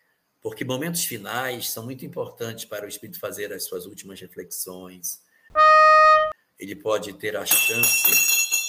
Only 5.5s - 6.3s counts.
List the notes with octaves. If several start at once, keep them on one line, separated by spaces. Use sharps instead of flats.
D#5